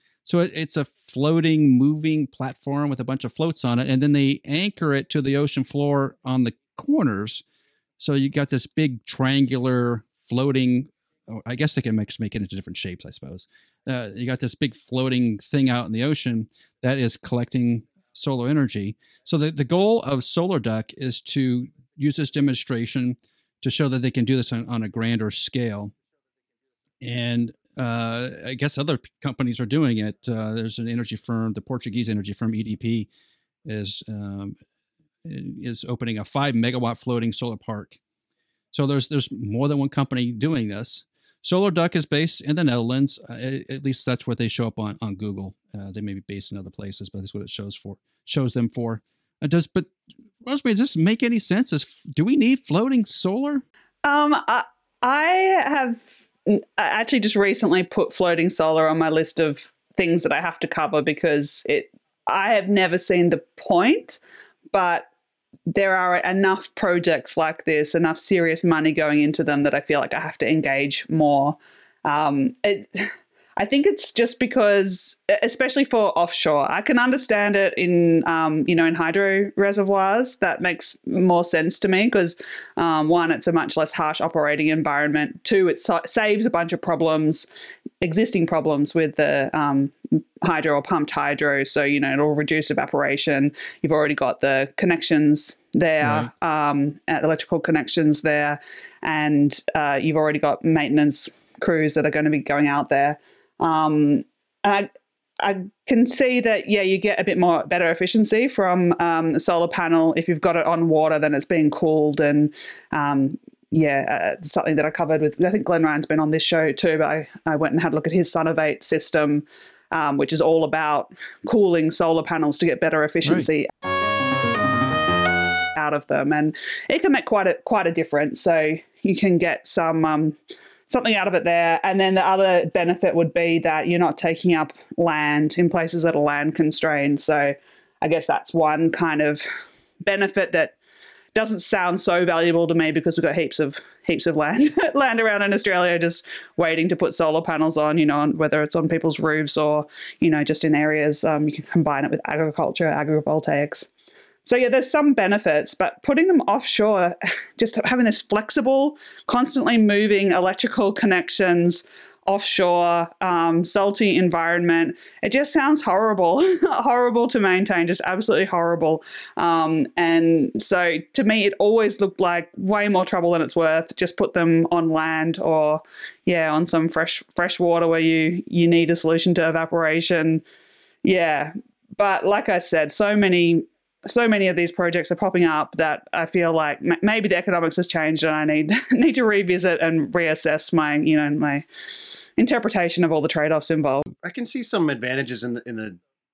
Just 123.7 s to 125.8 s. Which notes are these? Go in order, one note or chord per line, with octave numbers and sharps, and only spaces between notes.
F#2 F#3 C#5
G#2 G#3
C3 C4
C3 C4
A#2 A#3
G#2 G#3 D#5
C3
A#2
C3
D#2 D#3 D#5
F2 F3
F#5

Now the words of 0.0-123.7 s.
So it, it's a floating, moving platform with a bunch of floats on it, and then they anchor it to the ocean floor on the corners. So you got this big triangular floating Oh, I guess they can make, make it into different shapes, I suppose. Uh, you got this big floating thing out in the ocean that is collecting solar energy. So the, the goal of Solar Duck is to use this demonstration to show that they can do this on, on a grander scale. And uh, I guess other companies are doing it. Uh, there's an energy firm, the Portuguese energy firm EDP, is um, is opening a five megawatt floating solar park. So there's there's more than one company doing this. Solar Duck is based in the Netherlands. Uh, at least that's what they show up on on Google. Uh, they may be based in other places, but that's what it shows for shows them for. Uh, does but Rosemary, does this make any sense? Is, do we need floating solar? Um, I, I have actually just recently put floating solar on my list of things that I have to cover because it. I have never seen the point, but there are enough projects like this, enough serious money going into them that I feel like I have to engage more. Um, it, I think it's just because, especially for offshore, I can understand it in, um, you know, in hydro reservoirs. That makes more sense to me because, um, one, it's a much less harsh operating environment. Two, it so- saves a bunch of problems, existing problems with the um, hydro or pumped hydro. So, you know, it'll reduce evaporation. You've already got the connections there, right. um, electrical connections there, and uh, you've already got maintenance crews that are going to be going out there. Um, and I, I can see that, yeah, you get a bit more better efficiency from um, a solar panel if you've got it on water, then it's being cooled and um, yeah, uh, something that I covered with. I think Glenn Ryan's been on this show too, but I, I went and had a look at his Sunovate system, um, which is all about cooling solar panels to get better efficiency right.